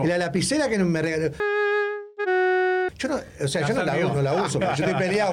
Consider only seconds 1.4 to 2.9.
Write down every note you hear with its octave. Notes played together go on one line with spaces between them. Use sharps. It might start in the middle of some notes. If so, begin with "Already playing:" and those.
Already playing: G#4
G#4
F#4